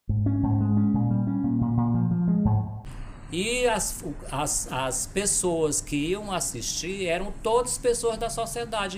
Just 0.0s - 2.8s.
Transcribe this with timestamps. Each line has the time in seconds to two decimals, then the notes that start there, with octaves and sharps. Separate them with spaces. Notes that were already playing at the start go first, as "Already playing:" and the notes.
0.09 G#2
0.26 C#4
0.43 G#2
0.60 G#3
0.77 C#4
0.94 A#2
1.10 G3
1.27 C#4
1.44 A#2
1.61 A#2
1.77 A#2
1.94 F3
2.11 F3
2.28 G#3
2.45 G#2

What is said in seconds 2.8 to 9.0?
E as, as, as pessoas que iam assistir eram todas pessoas da sociedade.